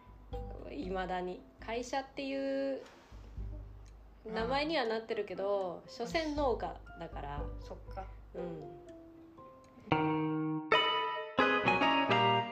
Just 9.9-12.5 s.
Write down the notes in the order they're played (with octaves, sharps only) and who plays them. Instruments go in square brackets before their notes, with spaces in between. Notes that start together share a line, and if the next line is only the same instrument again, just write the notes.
[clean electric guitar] D#3
A4 D#5 B5
C4 G#4 B4 D#5
C2 A#2 F#3 G#5
C#4 D4 E4 C#5 D#5 A#5
A#2 G3 G4 E5 F5 A#5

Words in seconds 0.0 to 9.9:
いまだに。会社っていう名前にはなってるけど所詮農家だから。そっか。うん。